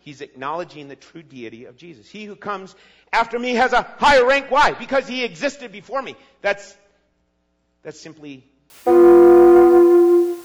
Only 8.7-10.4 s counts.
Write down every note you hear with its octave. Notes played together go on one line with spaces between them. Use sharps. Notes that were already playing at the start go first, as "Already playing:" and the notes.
B3 F4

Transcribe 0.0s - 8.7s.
He's acknowledging the true deity of Jesus. He who comes after me has a higher rank. Why? Because he existed before me. That's, that's simply